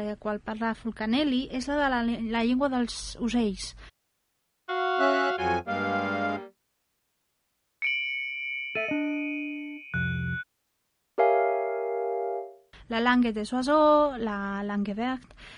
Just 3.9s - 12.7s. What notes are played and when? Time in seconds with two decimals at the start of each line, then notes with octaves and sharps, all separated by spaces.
4.69 F#4 F5
5.00 C#4 E5 F#6
5.38 F2 F#3 F4 F#4 G#5
5.68 G2 G3 G#3 A#3 F5
7.82 C#7 D7 F#7
8.75 A4 E5 D#7
8.88 D4 D#5
9.94 C2 F2 F#6
11.18 G4 A#4 C#5 E5 F5 G#5